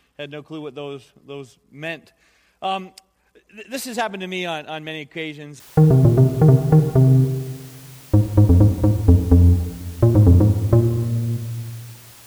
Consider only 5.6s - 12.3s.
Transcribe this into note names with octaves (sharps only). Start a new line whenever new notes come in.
D#3
C3
A#2
C3
D#3
C3
D#3
C3
G#2
G#2
F2
G#2
G#2
F2
F2
A#2
G#2
F2
G#2
A#2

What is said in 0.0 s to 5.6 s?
had no clue what those, those meant. Um, th- this has happened to me on, on many occasions.